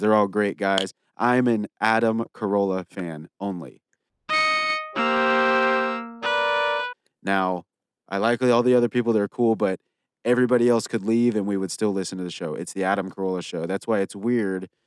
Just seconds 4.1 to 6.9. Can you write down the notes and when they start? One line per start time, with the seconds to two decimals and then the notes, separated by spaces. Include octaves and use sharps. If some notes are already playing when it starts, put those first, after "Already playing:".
4.29 D#5 C#7
4.96 A#3 G4 C5 E6
6.23 A#4 B4 D5